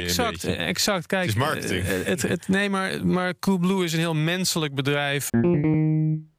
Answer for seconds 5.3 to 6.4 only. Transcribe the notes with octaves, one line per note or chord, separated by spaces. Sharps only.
A#2
F3
D3
D#3
D#3